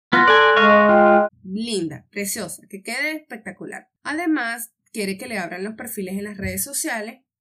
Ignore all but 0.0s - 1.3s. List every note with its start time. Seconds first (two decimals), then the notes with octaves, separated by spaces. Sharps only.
0.13 B3 F4 C6 F#6 A#6
0.28 A4 D5 G#5 F#6
0.56 G#3 D#5 F5 C#6
0.89 F4 G5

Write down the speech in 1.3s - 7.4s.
Linda, preciosa, que quede espectacular. Además, quiere que le abran los perfiles en las redes sociales.